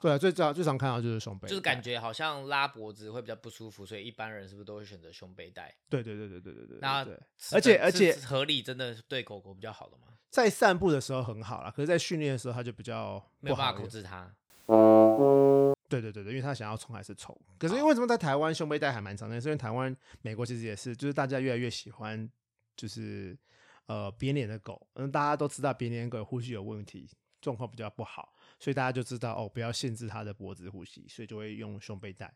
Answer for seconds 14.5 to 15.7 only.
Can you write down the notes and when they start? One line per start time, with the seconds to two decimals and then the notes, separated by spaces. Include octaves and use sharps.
14.70 A2
15.18 C#3